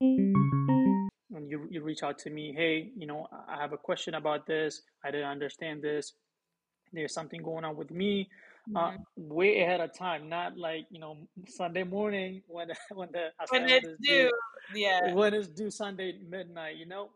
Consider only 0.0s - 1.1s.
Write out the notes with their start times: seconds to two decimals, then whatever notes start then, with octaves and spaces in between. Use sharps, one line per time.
0.01 C4
0.18 G3
0.35 C#3 C#6
0.52 C#3
0.68 C4 A#5
0.86 G3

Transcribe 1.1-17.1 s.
and you you reach out to me, hey, you know, I have a question about this, I didn't understand this, there's something going on with me uh, mm-hmm. way ahead of time, not like you know Sunday morning when when the when it's due, due, yeah, when it's due Sunday midnight, you know.